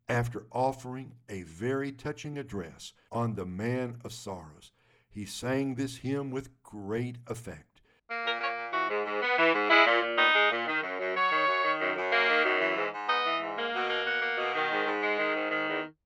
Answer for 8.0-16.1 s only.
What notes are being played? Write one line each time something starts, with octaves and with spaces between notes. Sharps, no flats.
A#3
A#2 A#4
A#3 C#5
A#2
E3 F#4
G#2
G#2
B3
E3
G#2
G#3 E4
A#2
A#2
B3 D#4
G#3
A#2
D#3
F#2
F#2
F#3 C#5
D#3
F#2
D#3
F#2
F#2
A#3
D#3
F#2
E3
G#2
G#2
B3 D#5
E3
G#2
A#3
B2
A#3
B2 F#5
A#3
B2
D#3
G#2
G#2
G#3
D#3
G#2
D#3
E2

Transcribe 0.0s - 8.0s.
after offering a very touching address on the Man of Sorrows, he sang this hymn with great effect.